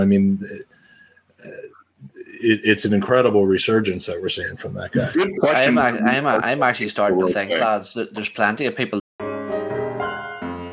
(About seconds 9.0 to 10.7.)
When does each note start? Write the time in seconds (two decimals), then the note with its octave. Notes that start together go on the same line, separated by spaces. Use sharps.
9.20 G#2 C#4
9.48 G3 G#3 D#4
9.70 E1 G#3 G4
10.00 F5 C6 F#6
10.42 F2